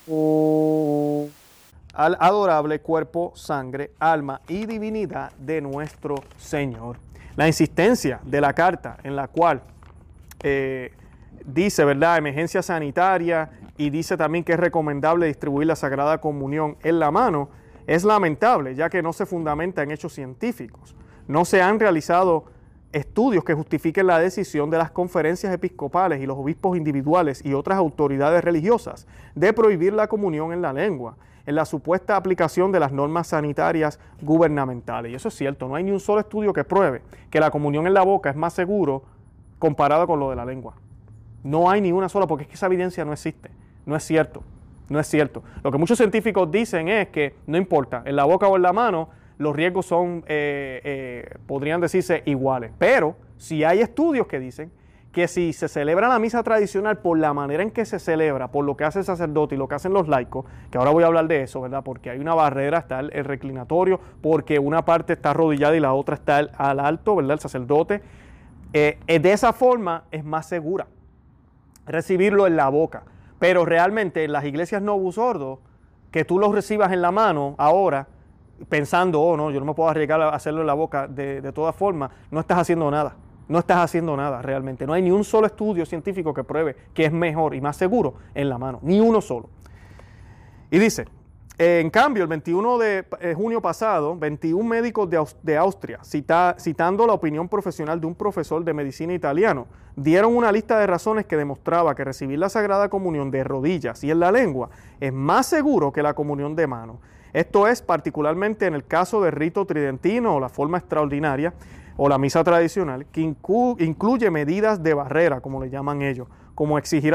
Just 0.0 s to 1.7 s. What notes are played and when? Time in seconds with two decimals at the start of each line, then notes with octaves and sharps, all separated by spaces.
0.10 D#3
0.84 D3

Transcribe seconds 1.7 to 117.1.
adorable cuerpo, sangre, alma y divinidad de nuestro Señor. La insistencia de la carta en la cual eh, dice, ¿verdad?, emergencia sanitaria y dice también que es recomendable distribuir la Sagrada Comunión en la mano, es lamentable, ya que no se fundamenta en hechos científicos. No se han realizado estudios que justifiquen la decisión de las conferencias episcopales y los obispos individuales y otras autoridades religiosas de prohibir la comunión en la lengua, en la supuesta aplicación de las normas sanitarias gubernamentales. Y eso es cierto, no hay ni un solo estudio que pruebe que la comunión en la boca es más seguro comparado con lo de la lengua. No hay ni una sola, porque es que esa evidencia no existe. No es cierto, no es cierto. Lo que muchos científicos dicen es que no importa, en la boca o en la mano, los riesgos son, eh, eh, podrían decirse iguales. Pero si hay estudios que dicen que si se celebra la misa tradicional por la manera en que se celebra, por lo que hace el sacerdote y lo que hacen los laicos, que ahora voy a hablar de eso, ¿verdad? Porque hay una barrera, está el, reclinatorio, porque una parte está arrodillada y la otra está al alto, ¿verdad? El sacerdote. eh, de esa forma es más segura recibirlo en la boca. Pero realmente en las iglesias no sordos, que tú los recibas en la mano ahora, pensando, oh no, yo no me puedo arriesgar a hacerlo en la boca, de, de todas formas, no estás haciendo nada. No estás haciendo nada realmente. No hay ni un solo estudio científico que pruebe que es mejor y más seguro en la mano. Ni uno solo. Y dice, en cambio, el 21 de eh, junio pasado, 21 médicos de, Austria, citando la opinión profesional de un profesor de medicina italiano, dieron una lista de razones que demostraba que recibir la Sagrada Comunión de rodillas y en la lengua es más seguro que la comunión de mano. Esto es particularmente en el caso del rito tridentino o la forma extraordinaria o la misa tradicional, que incluye medidas de barrera, como le llaman ellos como exigir